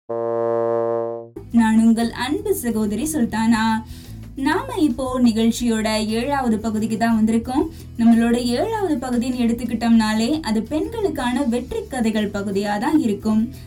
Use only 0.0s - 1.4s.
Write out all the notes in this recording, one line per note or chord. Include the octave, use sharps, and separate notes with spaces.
A#2